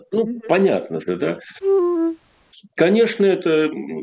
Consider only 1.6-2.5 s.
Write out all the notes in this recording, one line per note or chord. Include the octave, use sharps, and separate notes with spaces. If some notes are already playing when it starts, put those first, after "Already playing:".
G4
F4
E4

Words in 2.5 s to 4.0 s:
Конечно, это